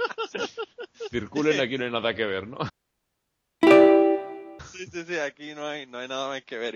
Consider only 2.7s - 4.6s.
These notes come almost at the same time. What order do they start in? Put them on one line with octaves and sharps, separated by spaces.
E4 G4 D5